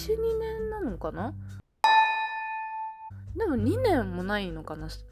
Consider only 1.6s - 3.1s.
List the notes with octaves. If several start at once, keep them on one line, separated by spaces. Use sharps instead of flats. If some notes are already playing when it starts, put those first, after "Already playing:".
A5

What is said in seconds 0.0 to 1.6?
年なのかな？